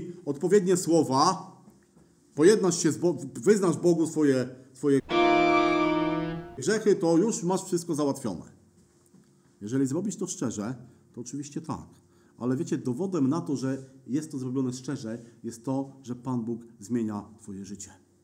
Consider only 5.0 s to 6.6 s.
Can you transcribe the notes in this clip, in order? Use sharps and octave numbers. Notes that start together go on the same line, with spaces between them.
E3 A#3 D#4 F4 D6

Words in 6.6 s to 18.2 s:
grzechy, to już masz wszystko załatwione. Jeżeli zrobisz to szczerze, to oczywiście tak. Ale wiecie, dowodem na to, że jest to zrobione szczerze, jest to, że Pan Bóg zmienia Twoje życie.